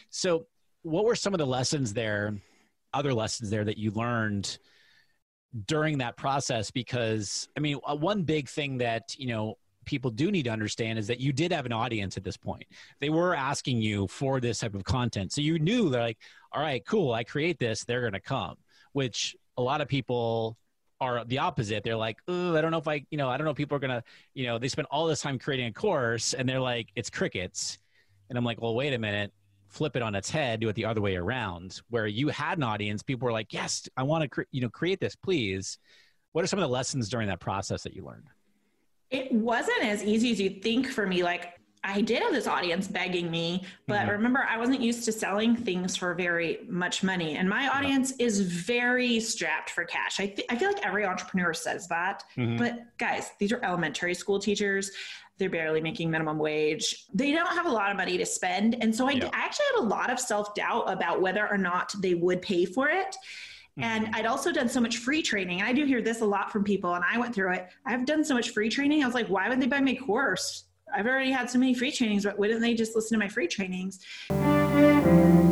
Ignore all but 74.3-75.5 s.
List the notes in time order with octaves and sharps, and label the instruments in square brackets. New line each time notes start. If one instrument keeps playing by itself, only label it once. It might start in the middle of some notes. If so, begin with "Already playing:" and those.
Already playing: [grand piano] E2 D3 G3
[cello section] D4
D4
[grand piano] E2 E3 G3 C4 E4 [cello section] F3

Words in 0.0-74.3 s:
So, what were some of the lessons there other lessons there that you learned during that process because i mean uh, one big thing that you know people do need to understand is that you did have an audience at this point. They were asking you for this type of content. So you knew they're like all right cool i create this they're going to come which a lot of people are the opposite. They're like oh i don't know if i you know i don't know if people are going to you know they spend all this time creating a course and they're like it's crickets. And i'm like well wait a minute flip it on its head, do it the other way around, where you had an audience, people were like, "Yes, I want to, cre- you know, create this, please." What are some of the lessons during that process that you learned? It wasn't as easy as you think for me. Like I did have this audience begging me, but mm-hmm. remember, I wasn't used to selling things for very much money. And my audience yeah. is very strapped for cash. I, th- I feel like every entrepreneur says that. Mm-hmm. But guys, these are elementary school teachers. They're barely making minimum wage. They don't have a lot of money to spend. And so I, yeah. I actually had a lot of self doubt about whether or not they would pay for it. And mm-hmm. I'd also done so much free training. And I do hear this a lot from people, and I went through it. I've done so much free training. I was like, why would they buy my course? I've already had so many free trainings, but why didn't they just listen to my free trainings?